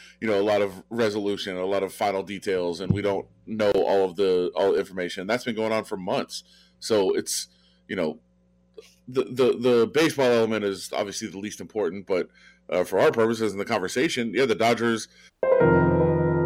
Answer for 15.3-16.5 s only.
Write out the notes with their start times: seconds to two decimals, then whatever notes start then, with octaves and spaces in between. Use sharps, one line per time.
15.43 C5
15.52 B4
15.60 F2 C3 D#3 A#4
16.00 B4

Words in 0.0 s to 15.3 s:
you know a lot of resolution, a lot of final details, and we don't know all of the all the information. That's been going on for months. So it's you know the the the baseball element is obviously the least important, but uh, for our purposes in the conversation, yeah, the Dodgers